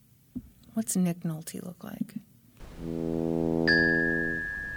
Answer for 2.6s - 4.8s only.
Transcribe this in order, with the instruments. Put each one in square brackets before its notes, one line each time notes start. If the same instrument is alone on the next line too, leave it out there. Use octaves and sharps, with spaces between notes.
[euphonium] E2
[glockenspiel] G#6 A6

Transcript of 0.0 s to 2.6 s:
What's Nick Nolte look like?